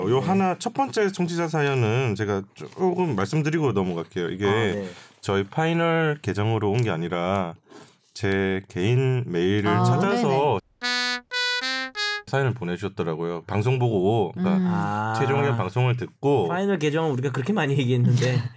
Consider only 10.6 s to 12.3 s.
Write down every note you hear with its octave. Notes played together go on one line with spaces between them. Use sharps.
B3
B4
C4
G#4